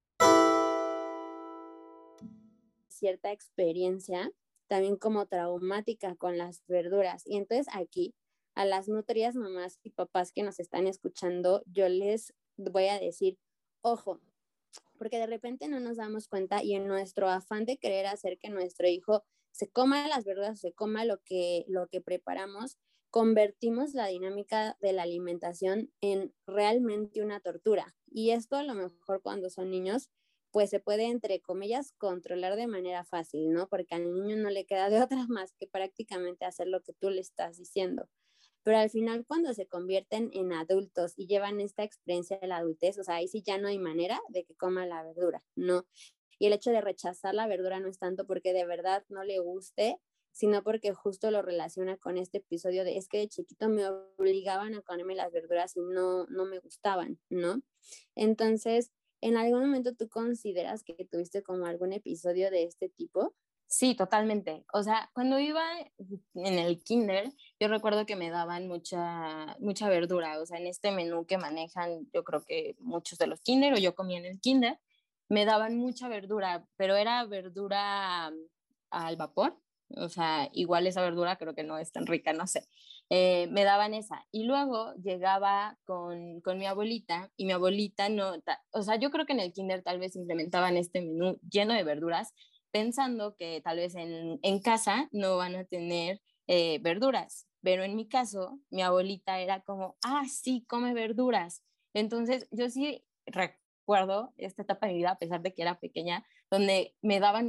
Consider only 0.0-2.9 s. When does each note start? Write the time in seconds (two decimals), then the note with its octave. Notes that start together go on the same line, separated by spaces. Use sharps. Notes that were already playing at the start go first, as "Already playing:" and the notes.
0.20 E4 G4 A4 B4 E5